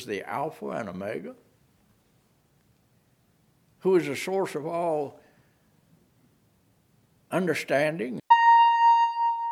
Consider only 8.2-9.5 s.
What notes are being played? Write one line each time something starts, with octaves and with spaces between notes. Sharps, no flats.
A#5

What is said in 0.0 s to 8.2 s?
the Alpha and Omega? Who is the source of all understanding